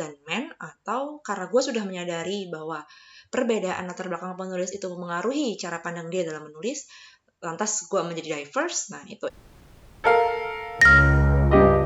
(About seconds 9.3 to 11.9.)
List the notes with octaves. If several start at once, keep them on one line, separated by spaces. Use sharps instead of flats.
A4 A#4 F5
C#2 F6 A#6
G2 G4 D#5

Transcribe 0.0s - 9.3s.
dan men atau karena gue sudah menyadari bahwa perbedaan latar belakang penulis itu mengaruhi cara pandang dia dalam menulis lantas gue menjadi diverse? Nah itu